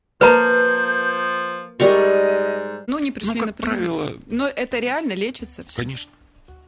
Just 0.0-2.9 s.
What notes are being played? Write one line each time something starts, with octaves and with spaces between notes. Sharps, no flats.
F3 A#3 B4 A5 A#5 G6
G#2 G3 A#4 D#5 C#6